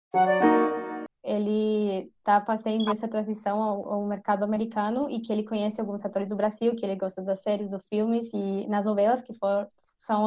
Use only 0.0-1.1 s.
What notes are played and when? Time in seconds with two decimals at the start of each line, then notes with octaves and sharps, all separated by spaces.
0.13 F#3 F#5
0.26 D5
0.40 A#3 D#4 F#4 D#5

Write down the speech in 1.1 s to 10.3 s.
Ele está fazendo essa transição ao, ao, mercado americano e que ele conhece alguns atores do Brasil, que ele gosta das séries, dos filmes e nas novelas, que for, são